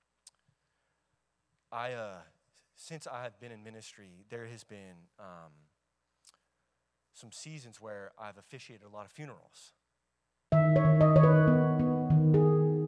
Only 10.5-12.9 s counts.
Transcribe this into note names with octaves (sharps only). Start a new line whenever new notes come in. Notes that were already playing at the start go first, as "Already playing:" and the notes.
D#3 E5
C#5
D#3
D#5
D#3 C#5
B4
B3
B3
D#3
G#4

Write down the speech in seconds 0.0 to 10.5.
I, uh, since I have been in ministry, there has been um, some seasons where I've officiated a lot of funerals.